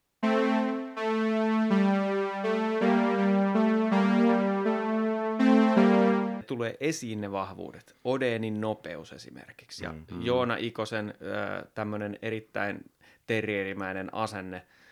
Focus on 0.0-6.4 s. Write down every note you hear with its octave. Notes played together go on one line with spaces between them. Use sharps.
A3 C4
A3
G3
A3
G3 A#3
G3
A3
G3 A#3
G3
A3
A3 C4
G3 A#3